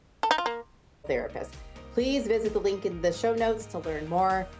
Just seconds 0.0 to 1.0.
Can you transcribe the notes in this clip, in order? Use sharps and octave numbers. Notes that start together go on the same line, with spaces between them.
A4
D#4
F4
A#3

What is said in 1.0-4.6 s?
therapists. Please visit the link in the show notes to learn more.